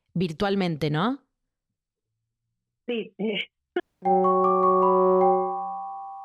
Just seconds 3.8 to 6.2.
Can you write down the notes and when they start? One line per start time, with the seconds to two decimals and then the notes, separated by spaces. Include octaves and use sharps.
4.05 F#3 G5
4.24 C#6
4.44 D6
4.63 C#6
4.82 B5
5.21 G5